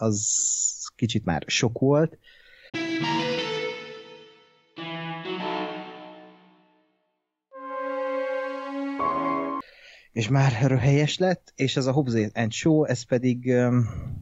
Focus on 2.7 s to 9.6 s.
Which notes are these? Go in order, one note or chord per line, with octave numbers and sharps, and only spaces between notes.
E4
D#2 A#5
B4
A4
E3
F#3
D#4 A4
C#4 C5
E2 C6 C#6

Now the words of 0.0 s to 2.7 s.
az kicsit már sok volt,